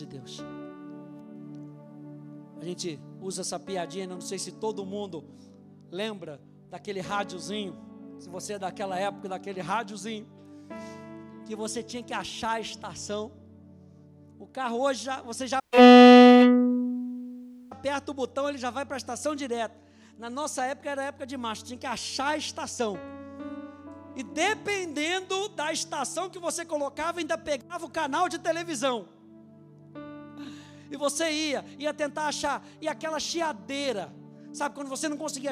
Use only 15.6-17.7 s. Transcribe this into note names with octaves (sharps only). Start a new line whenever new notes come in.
B3